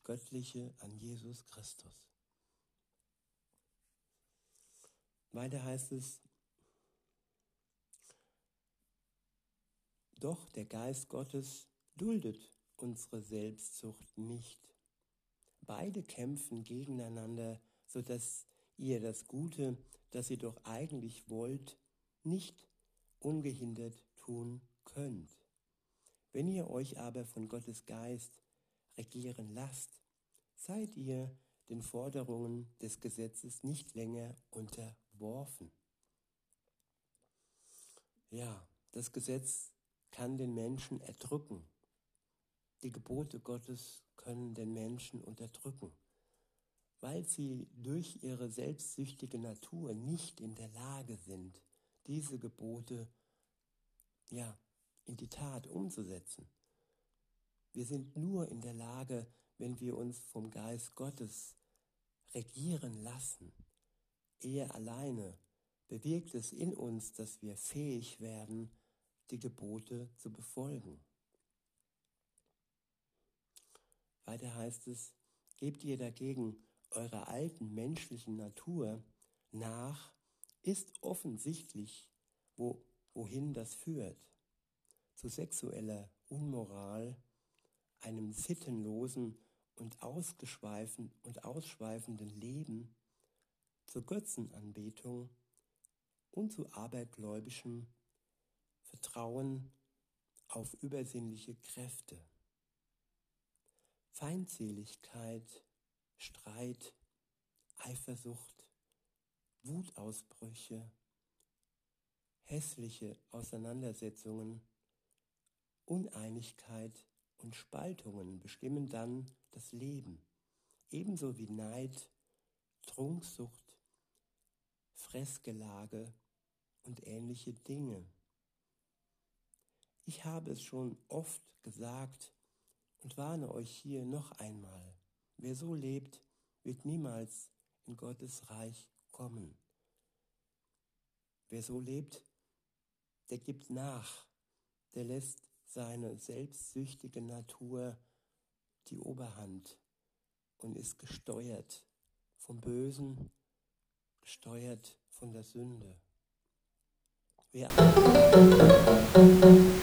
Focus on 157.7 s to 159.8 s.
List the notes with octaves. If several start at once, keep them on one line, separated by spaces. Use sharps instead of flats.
E3 A4
G4
B3
D4
F#3 A4
B4
A1
C#5
A2
F#3
F#3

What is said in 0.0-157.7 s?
Göttliche an Jesus Christus. Weiter heißt es, doch der Geist Gottes duldet unsere Selbstsucht nicht. Beide kämpfen gegeneinander, sodass ihr das Gute, das ihr doch eigentlich wollt, nicht ungehindert tun könnt. Wenn ihr euch aber von Gottes Geist regieren lasst, seid ihr den Forderungen des Gesetzes nicht länger unterworfen. Ja, das Gesetz kann den Menschen erdrücken. Die Gebote Gottes können den Menschen unterdrücken, weil sie durch ihre selbstsüchtige Natur nicht in der Lage sind, diese Gebote ja in die Tat umzusetzen. Wir sind nur in der Lage, wenn wir uns vom Geist Gottes regieren lassen. Er alleine bewirkt es in uns, dass wir fähig werden, die Gebote zu befolgen. Weiter heißt es, gebt ihr dagegen eurer alten menschlichen Natur nach, ist offensichtlich, wo, wohin das führt. Zu sexueller Unmoral, einem sittenlosen und ausgeschweifen und ausschweifenden Leben, zur Götzenanbetung und zu abergläubischem Vertrauen auf übersinnliche Kräfte. Feindseligkeit, Streit, Eifersucht, Wutausbrüche, hässliche Auseinandersetzungen, Uneinigkeit und Spaltungen bestimmen dann das Leben, ebenso wie Neid, Trunksucht, Fressgelage und ähnliche Dinge. Ich habe es schon oft gesagt und warne euch hier noch einmal. Wer so lebt, wird niemals in Gottes Reich kommen. Wer so lebt, der gibt nach, der lässt seine selbstsüchtige Natur die Oberhand und ist gesteuert vom Bösen, gesteuert von der Sünde. Wer